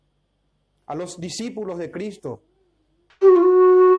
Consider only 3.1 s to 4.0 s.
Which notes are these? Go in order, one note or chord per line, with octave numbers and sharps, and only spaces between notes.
G4
F#4
F4
F#4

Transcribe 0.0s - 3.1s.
a los discípulos de Cristo.